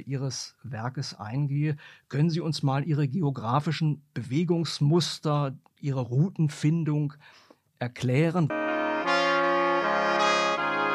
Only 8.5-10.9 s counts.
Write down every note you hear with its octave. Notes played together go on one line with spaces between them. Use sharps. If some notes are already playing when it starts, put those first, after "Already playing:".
Already playing: C#3 A#3 D#4
F4
F3 C#4 F4
F4
G#2 F3 G#3 C#4
G#4
G#2 D#3 C#4 F4 G#4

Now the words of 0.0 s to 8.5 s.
Ihres Werkes eingehe, können Sie uns mal Ihre geografischen Bewegungsmuster, Ihre Routenfindung erklären?